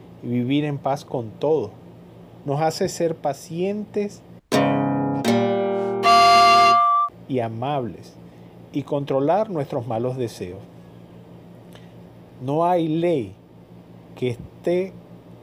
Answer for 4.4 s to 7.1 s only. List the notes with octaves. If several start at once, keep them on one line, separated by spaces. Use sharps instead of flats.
E2 G#2 C#3
A#2 G3
F5 D6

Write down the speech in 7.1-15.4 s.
y amables y controlar nuestros malos deseos. No hay ley que esté